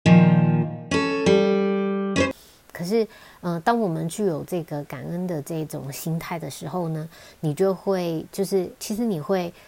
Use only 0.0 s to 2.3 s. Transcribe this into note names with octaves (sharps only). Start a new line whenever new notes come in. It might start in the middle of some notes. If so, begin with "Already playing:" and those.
A#2 D#3 F3
C#4 A4
G3
C#4 B4 C5